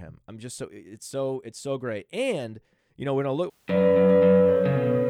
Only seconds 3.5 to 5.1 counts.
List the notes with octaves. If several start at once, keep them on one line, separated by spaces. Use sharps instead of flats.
F#2 B4 D5
F#2
B4 D5
F#2
A4 C#5
C#3
B2 B4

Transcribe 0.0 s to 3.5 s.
him. I'm just so it's so it's so great. And you know, when I look